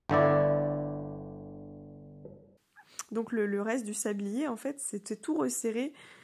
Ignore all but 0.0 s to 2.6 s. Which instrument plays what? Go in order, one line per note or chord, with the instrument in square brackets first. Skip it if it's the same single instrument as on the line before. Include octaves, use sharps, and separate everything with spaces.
[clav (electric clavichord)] G1 D3 E4 D5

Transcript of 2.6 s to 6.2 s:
donc le, reste du sablier en fait, c'était tout resserré